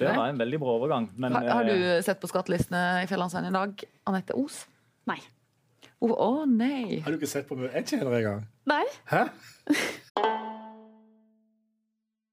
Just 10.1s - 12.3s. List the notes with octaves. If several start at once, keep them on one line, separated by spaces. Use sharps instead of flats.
G#3
A3